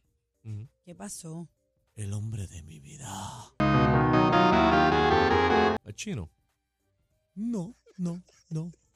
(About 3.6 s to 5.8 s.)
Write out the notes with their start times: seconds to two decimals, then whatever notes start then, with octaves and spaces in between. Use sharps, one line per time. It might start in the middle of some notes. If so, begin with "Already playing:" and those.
Already playing: C#2 D#4
3.74 B2
3.94 D#3
4.13 F#3 D#4
4.32 F#3 D#4 F4
4.52 D#2 E4 F#4
4.71 D#3 F4 G4
4.91 D#2 F#4 G#4
5.10 F2 G4 A4
5.30 F2 G#4 A#4
5.50 A3 F#4 G#4